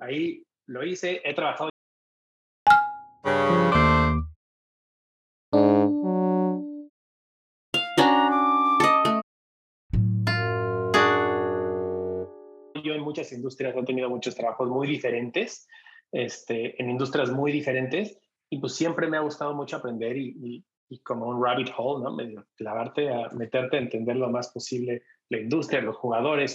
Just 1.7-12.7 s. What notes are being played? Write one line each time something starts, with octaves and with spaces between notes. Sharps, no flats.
G#5 F6
G2 C#3
F3
D#2 A3 D4 C5 D6
G#2 D4
F#3
F5
C#4 D4 F#4 A#5
D6
A4 D#5
A3
A2 F#3
F#2 F4
D4 F#4 G#4